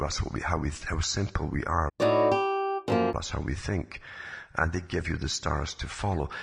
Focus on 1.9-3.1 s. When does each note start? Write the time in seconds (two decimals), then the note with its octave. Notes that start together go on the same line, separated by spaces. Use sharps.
2.00 A2 D#4 F#4 C#5 D5
2.31 G4
2.88 F#2 F3 A#3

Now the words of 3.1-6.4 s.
That's how we think and they give you the stars to follow.